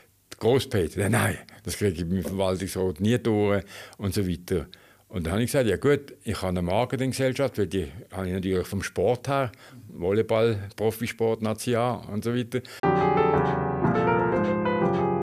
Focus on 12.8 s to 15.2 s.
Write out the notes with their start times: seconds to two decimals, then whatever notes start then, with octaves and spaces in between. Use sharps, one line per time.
12.83 F2 D3 F#3 G4
13.01 G#4
13.17 A4
13.33 E2 C#3 F#3 G4
13.82 C2 A#2 F3
13.95 A4
14.07 A#4
14.19 A#4
14.32 G#2 F3 C5
14.48 C5
14.65 B4
14.81 F#2 C#3 F3 G4
14.98 G#4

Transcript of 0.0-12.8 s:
Großpeter, ja, nein, das kriege ich bei meinem Verwaltungsrat nie durch und so weiter. Und dann habe ich gesagt, ja gut, ich habe eine Marketinggesellschaft, weil die habe ich natürlich vom Sport her, Volleyball, Profisport, National und so weiter.